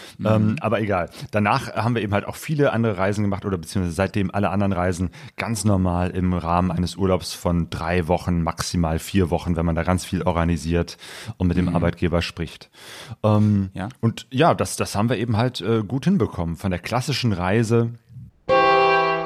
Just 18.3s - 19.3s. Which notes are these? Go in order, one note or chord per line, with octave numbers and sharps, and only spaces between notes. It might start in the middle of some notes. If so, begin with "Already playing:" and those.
E3 G4 C5 C#6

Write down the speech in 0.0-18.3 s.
Ähm, aber egal. Danach haben wir eben halt auch viele andere Reisen gemacht oder beziehungsweise seitdem alle anderen Reisen ganz normal im Rahmen eines Urlaubs von drei Wochen, maximal vier Wochen, wenn man da ganz viel organisiert und mit dem Arbeitgeber spricht. Ähm, Ja. Und ja, das, das haben wir eben halt äh, gut hinbekommen. Von der klassischen Reise